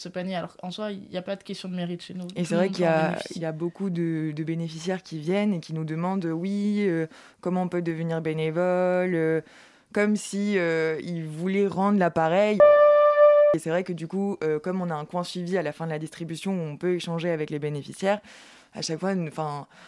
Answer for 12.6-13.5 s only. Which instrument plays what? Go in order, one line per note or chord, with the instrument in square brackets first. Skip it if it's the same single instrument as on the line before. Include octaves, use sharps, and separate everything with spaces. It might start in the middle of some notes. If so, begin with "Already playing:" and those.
Already playing: [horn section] D5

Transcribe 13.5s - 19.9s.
Et c'est vrai que du coup, euh, comme on a un coin suivi à la fin de la distribution où on peut échanger avec les bénéficiaires, à chaque fois, enfin,